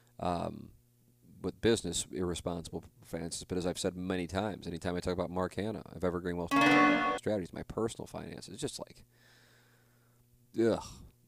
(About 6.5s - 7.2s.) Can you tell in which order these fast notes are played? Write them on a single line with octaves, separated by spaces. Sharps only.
C#4 A#3 D4 B3 F#3